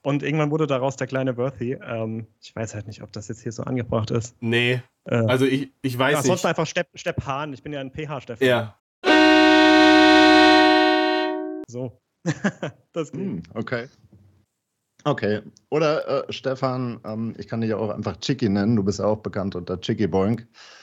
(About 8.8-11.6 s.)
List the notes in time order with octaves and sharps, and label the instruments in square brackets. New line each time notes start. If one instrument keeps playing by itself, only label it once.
[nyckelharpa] D#4 F#4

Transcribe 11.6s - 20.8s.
So. das geht. Hm, okay. Okay. Oder äh, Stefan, ähm, ich kann dich ja auch einfach Chicky nennen. Du bist ja auch bekannt unter Chicky Boink.